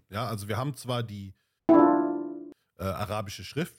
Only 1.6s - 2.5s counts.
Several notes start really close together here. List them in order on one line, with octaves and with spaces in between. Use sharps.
E4 D4 F4